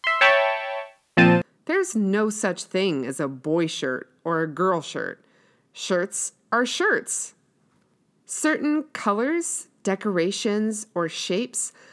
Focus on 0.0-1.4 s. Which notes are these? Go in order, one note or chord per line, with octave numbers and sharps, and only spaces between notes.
E5 C6
C#5 E5 G5 A5 B5 C#6
A#2 F3 C4 A5 D#7